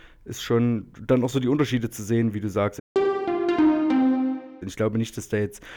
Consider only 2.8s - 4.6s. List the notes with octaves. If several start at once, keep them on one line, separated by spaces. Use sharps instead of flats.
G4
F4
F4
D#4
C4